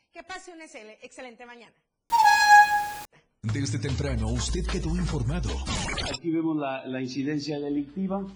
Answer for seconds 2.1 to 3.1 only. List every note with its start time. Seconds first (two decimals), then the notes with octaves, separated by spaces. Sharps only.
2.12 A#5
2.18 A5
2.24 G#5